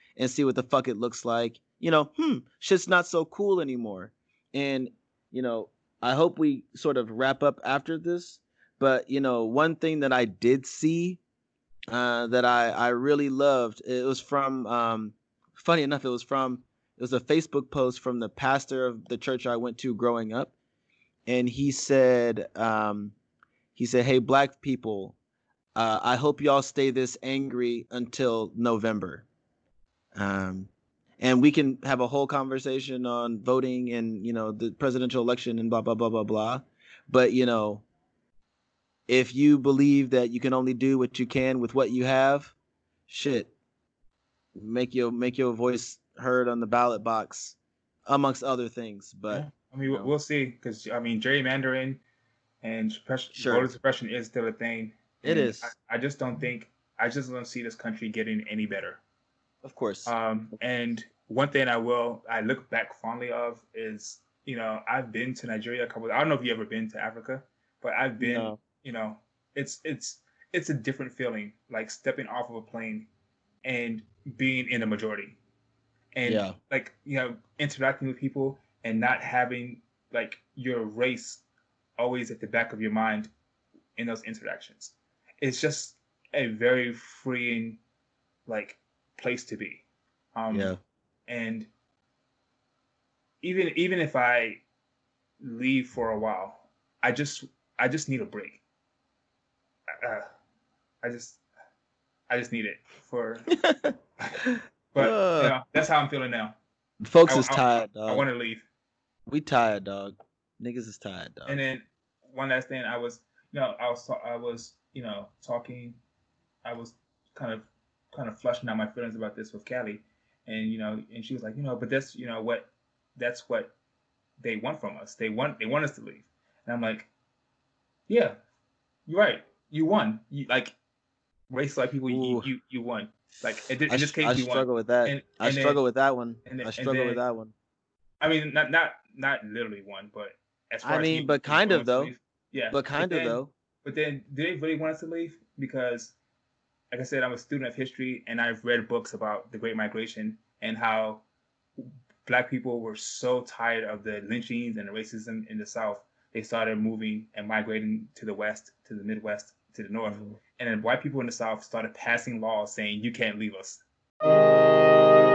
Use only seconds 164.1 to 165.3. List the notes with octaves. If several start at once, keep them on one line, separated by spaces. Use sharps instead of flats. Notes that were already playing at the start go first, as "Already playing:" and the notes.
C3 D#3 G#3 D#5